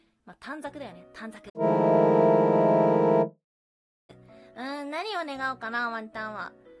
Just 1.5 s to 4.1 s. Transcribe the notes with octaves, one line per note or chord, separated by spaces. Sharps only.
D#3 F3 G#3 A3 E4 A#4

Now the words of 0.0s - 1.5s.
まあ、短冊だよね、短冊。